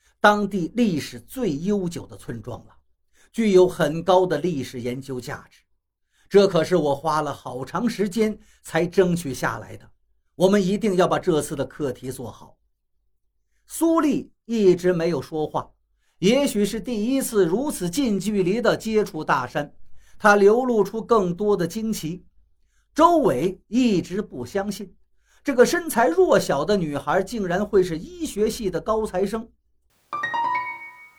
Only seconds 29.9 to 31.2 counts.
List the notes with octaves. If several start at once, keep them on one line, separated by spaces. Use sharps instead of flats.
D6
A#6
A#5
B5
C#7